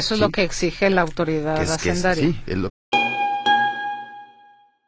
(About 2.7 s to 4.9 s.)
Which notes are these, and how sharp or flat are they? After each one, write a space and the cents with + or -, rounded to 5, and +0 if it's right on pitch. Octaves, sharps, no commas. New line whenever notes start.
G#5 -40
G#5 -20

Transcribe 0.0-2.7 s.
eso es lo que exige la autoridad hacendaria. sí, es lo